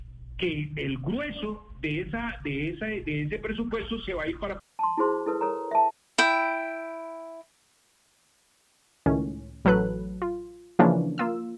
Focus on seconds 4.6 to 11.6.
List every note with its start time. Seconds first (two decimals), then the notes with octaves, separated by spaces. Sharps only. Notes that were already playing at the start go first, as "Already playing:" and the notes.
4.79 A5 C6
4.98 E4 F#4 G#4 C5 C6
5.26 E4 A4 B4
5.41 A4 A#4 C#5 A#5
5.71 E5 A5
6.18 E4 G5
9.06 C#2 A2 D#3 C#4
9.65 A1 F#3 A4 B4 F#6
10.22 F4
10.79 C#3 E3 F3 A#3 C#4 D4
11.18 A#3 F4 E6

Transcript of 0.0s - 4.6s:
que el grueso de, esa, de, esa, de ese presupuesto se va a ir para